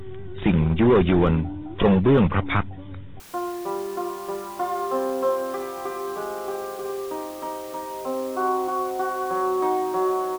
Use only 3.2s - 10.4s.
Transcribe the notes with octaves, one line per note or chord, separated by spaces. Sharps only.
F4
G3
F4
G3
F4
C4
C4
G4
G4
G#3
G4
G4
D#4
D#4
D#4
C4
F#4
F#4
F#4
F#3
D#4
F#3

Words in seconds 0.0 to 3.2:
สิ่งยั่วยวนตรงเบื้องพระพักตร์